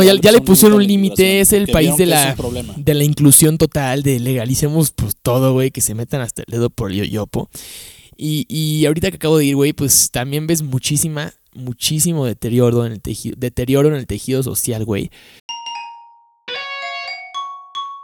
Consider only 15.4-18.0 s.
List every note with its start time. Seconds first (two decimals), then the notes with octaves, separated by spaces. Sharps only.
15.49 A#5
15.66 A#5
15.75 G#5
16.49 B4
16.55 C#5 F#5
16.82 F5
17.08 F#5
17.34 C#6
17.75 C#6